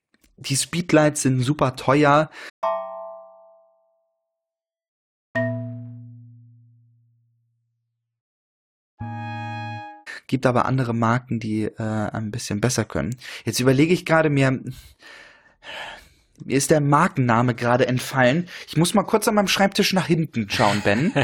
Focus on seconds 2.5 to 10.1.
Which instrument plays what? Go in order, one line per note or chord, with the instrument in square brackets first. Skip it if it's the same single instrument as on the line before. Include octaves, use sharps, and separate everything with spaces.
[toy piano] E5 G5 A5 A#5 C6 D6
[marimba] A#2 B3 E5 A#6
[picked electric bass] A2 A#3 [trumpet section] D#4 G#5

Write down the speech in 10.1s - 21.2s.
gibt aber andere Marken, die äh, ein bisschen besser können. Jetzt überlege ich gerade mir, mir ist der Markenname gerade entfallen. Ich muss mal kurz an meinem Schreibtisch nach hinten schauen, Ben.